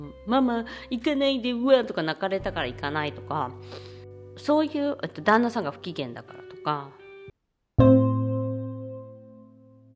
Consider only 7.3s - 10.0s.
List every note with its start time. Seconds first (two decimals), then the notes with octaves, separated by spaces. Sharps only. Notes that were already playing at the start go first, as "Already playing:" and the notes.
7.78 A2 C4 C5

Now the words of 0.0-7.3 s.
「ママ行かないでうわ」とか泣かれたから行かないとかそういう旦那さんが不機嫌だからとか